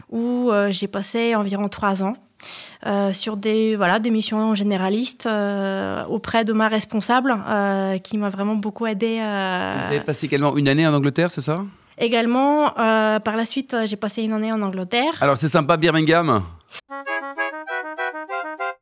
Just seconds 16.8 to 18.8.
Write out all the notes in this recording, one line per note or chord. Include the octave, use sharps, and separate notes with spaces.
C#4
E4 G#4 C#5
C#4
E4 G#4 C#5
D#4
F#4 B4 E5 G5
D#4
F#4 B4 E5 G5
D#4
G4 C5 F5
D#4
G4 C5 F5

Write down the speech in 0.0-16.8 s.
où euh, j'ai passé environ trois ans. Euh, sur des, voilà, des missions généralistes euh, auprès de ma responsable euh, qui m'a vraiment beaucoup aidé. euh, Vous avez passé également une année en Angleterre, c'est ça? Également, par la suite, j'ai passé une année en Angleterre. Alors c'est sympa Birmingham?